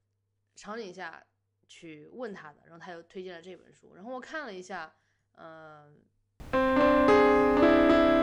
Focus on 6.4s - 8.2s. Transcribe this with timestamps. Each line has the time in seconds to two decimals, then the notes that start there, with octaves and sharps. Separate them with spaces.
6.53 C4
6.76 D4
6.81 C4
7.08 G#4
7.57 D4
7.62 E4
7.89 E4